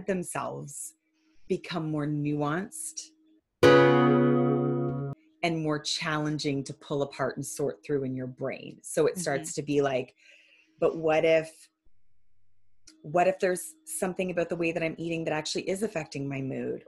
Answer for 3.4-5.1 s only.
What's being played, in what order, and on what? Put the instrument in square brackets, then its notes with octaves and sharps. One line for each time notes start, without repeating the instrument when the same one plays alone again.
[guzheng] C#3 G#4 [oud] B3 [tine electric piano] F4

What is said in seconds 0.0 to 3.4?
themselves become more nuanced